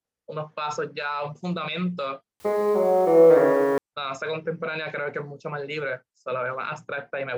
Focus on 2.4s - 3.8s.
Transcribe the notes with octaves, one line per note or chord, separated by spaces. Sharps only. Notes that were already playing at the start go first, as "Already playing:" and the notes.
G#3
F#3
E3
D#3
C#3